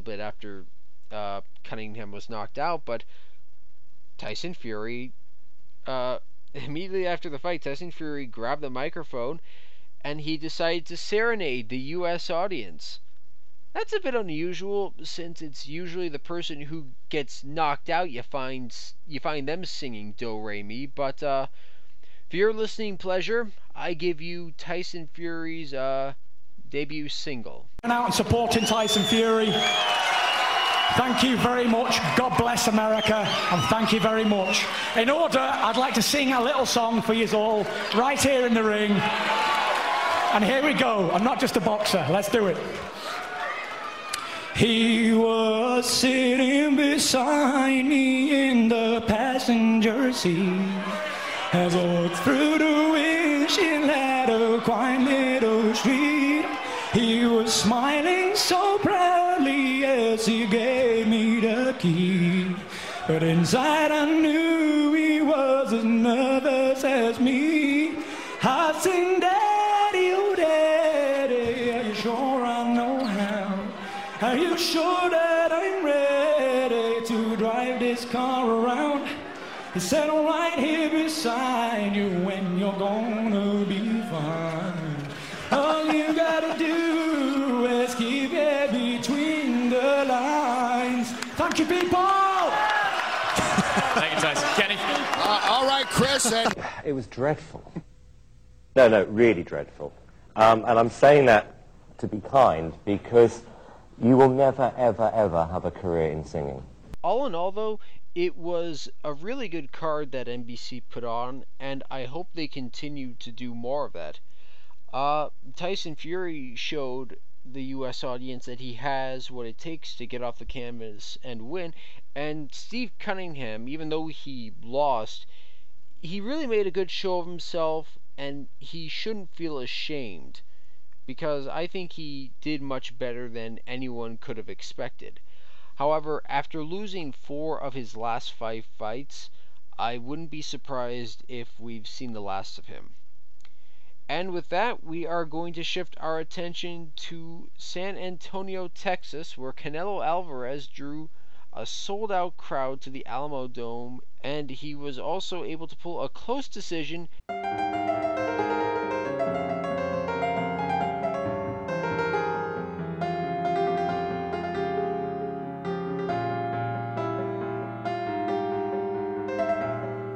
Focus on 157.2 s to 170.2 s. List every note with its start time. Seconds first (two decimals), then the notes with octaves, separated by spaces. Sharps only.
157.29 G3 F5
157.44 G5
157.51 G#2
157.58 G5
157.72 G#2 F5
157.87 E5
157.94 G#2
158.02 E5
158.17 G#2 C5
158.28 A#4
158.39 G#2 G#4
158.50 A#4
158.60 G#2 A#4
158.76 A#4
158.83 G3
158.91 C5
159.05 C#3 C#5
159.19 E5
159.27 F2
159.34 F5
159.49 F2 E5
159.64 C#5
159.71 F2
159.78 C5
159.93 F2 C5
160.08 A#4
160.15 C#3
160.22 F5
160.36 F2 F5
160.59 C#3 G#5
160.69 G5
160.81 G3 F5
161.03 G3 E5
161.14 C#5
161.25 G2
161.47 G2
161.68 E3 C5
161.83 A#4
161.91 G2
161.99 A#4
162.13 G3 G#4
162.34 G3
162.56 F2
162.79 E3
163.01 G3 F4
163.22 C#3
163.45 G3 F4
163.56 G4
163.67 F2 G4
163.77 G4
163.88 F2 F4
164.11 F2
164.33 G#3 F4
164.43 F4
164.55 C#3 G4
164.77 G#3
164.99 C#3
165.21 G#3
165.43 C#3
165.65 F3 G4
165.87 C#3
165.99 G4
166.09 A#2 F4
166.31 G3
166.53 A#2
166.75 G3
166.97 G3 E4
167.19 G3
167.41 A#2
167.63 G3
167.85 G3 F4
168.07 G#2
168.28 G3 G4
168.51 G#2
168.73 G3
168.94 G#2
169.16 G#2
169.28 C5
169.39 G3 E5
169.49 E5
169.60 A#2 E5
169.83 G3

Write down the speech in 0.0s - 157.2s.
bit after uh, Cunningham was knocked out, but Tyson Fury, uh, immediately after the fight, Tyson Fury grabbed the microphone and he decided to serenade the U.S. audience. That's a bit unusual since it's usually the person who gets knocked out you find you find them singing Do Re Mi, but uh, for your listening pleasure, I give you Tyson Fury's uh, debut single. Out and supporting Tyson Fury. Thank you very much. God bless America, and thank you very much. In order, I'd like to sing a little song for you all right here in the ring. And here we go. I'm not just a boxer. Let's do it. He was sitting beside me in the passenger seat as I walked through the at a quiet little street. He was smiling so proudly as he gave me the key. But inside I knew he was as nervous as me. I sing, Daddy, Are you sure that I'm ready to drive this car around? He said, right here beside you when you're gonna be fine. All you gotta do is keep it between the lines. Thank you, people. Thank you, Tyson. Kenny. Uh, all right, Chris. And It was dreadful. No, no, really dreadful. Um, and I'm saying that to be kind because you will never, ever, ever have a career in singing. All in all, though, it was a really good card that NBC put on, and I hope they continue to do more of that. Uh, Tyson Fury showed the U.S. audience that he has what it takes to get off the canvas and win. And Steve Cunningham, even though he lost, he really made a good show of himself, and he shouldn't feel ashamed because I think he did much better than anyone could have expected. However, after losing four of his last five fights, I wouldn't be surprised if we've seen the last of him. And with that, we are going to shift our attention to San Antonio, Texas, where Canelo Alvarez drew a sold out crowd to the Alamodome, and he was also able to pull a close decision